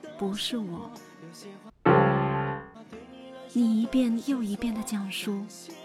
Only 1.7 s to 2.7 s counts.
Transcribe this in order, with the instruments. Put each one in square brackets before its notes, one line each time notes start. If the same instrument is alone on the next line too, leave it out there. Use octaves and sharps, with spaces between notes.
[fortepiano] C#2 F3 G3 C#4 A4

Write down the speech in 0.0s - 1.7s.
不是我。